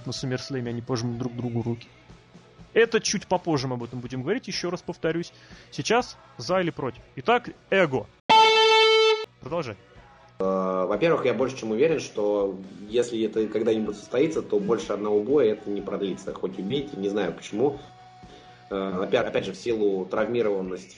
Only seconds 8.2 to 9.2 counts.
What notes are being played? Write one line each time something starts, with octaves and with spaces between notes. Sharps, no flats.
A4 A5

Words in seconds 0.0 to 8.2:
на Сумерслэме они пожмут друг другу руки. Это чуть попозже мы об этом будем говорить, еще раз повторюсь. Сейчас за или против. Итак, эго.